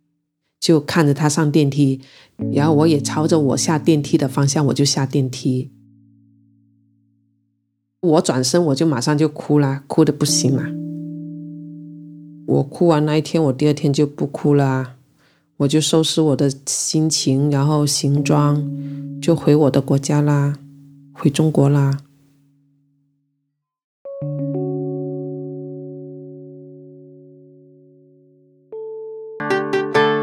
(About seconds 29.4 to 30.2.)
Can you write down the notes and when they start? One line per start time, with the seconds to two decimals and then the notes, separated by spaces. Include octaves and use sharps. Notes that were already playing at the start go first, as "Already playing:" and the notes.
Already playing: D3 A3
29.50 G4
29.73 G4
29.94 D3 A3 A4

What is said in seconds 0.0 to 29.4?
就看着他上电梯，然后我也朝着我下电梯的方向，我就下电梯。我转身我就马上就哭了，哭的不行了。我哭完那一天，我第二天就不哭了。我就收拾我的心情，然后行装，就回我的国家啦，回中国啦。